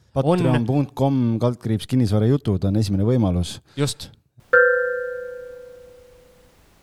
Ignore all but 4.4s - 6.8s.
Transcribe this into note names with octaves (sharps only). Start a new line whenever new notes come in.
B4 C5 F6 G6 A6